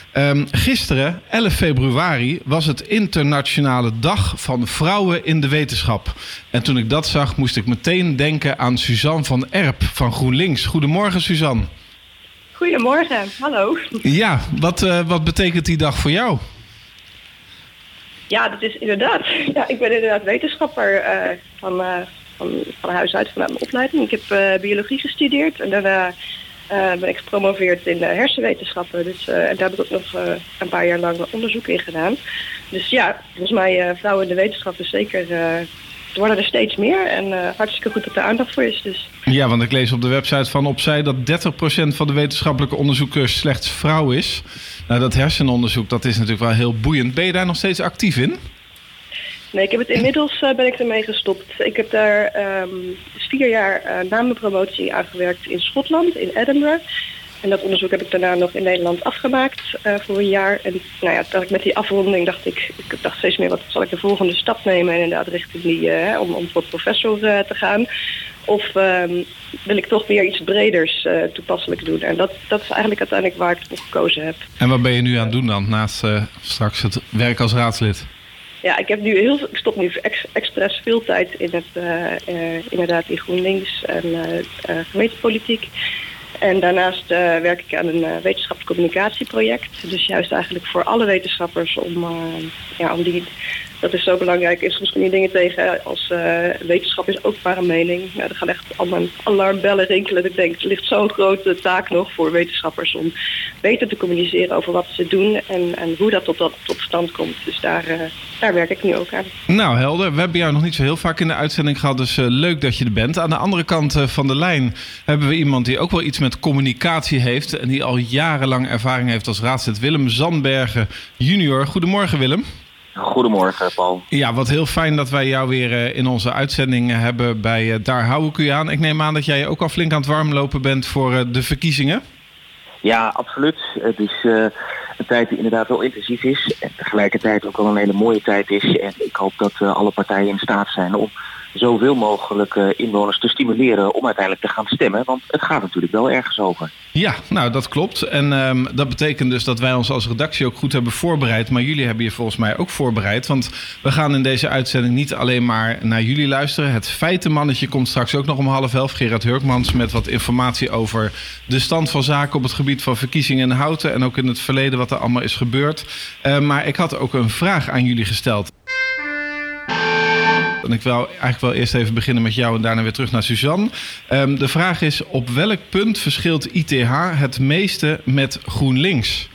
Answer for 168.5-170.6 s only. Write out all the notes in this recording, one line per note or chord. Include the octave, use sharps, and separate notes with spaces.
C5
D4
E2 A4 G5